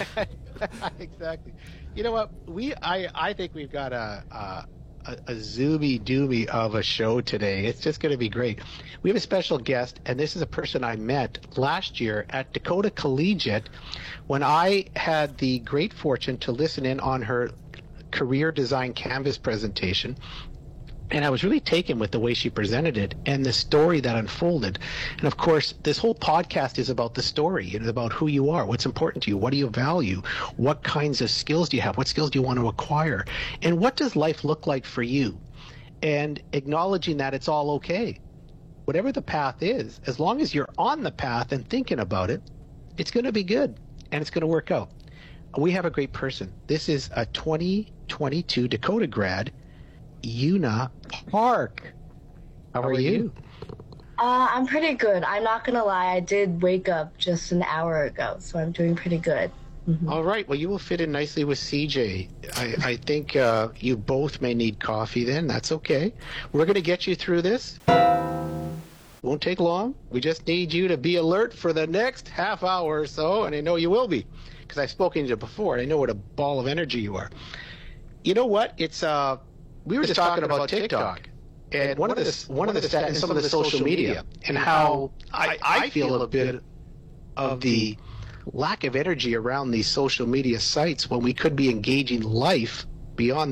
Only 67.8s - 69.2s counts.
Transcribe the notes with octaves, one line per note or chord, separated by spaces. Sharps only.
D#2 E3 C4 B4 F5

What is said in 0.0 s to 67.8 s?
exactly. You know what? We I I think we've got a a, a, a zoomy doomy of a show today. It's just going to be great. We have a special guest, and this is a person I met last year at Dakota Collegiate when I had the great fortune to listen in on her career design canvas presentation and I was really taken with the way she presented it and the story that unfolded. And of course, this whole podcast is about the story. It is about who you are, what's important to you, what do you value, what kinds of skills do you have, what skills do you want to acquire, and what does life look like for you? And acknowledging that it's all okay. Whatever the path is, as long as you're on the path and thinking about it, it's going to be good and it's going to work out. We have a great person. This is a 2022 Dakota grad, Una Park. How are you? Uh, I'm pretty good. I'm not gonna lie. I did wake up just an hour ago, so I'm doing pretty good. All right. Well, you will fit in nicely with CJ. I, I think uh, you both may need coffee then. That's okay. We're going to get you through this.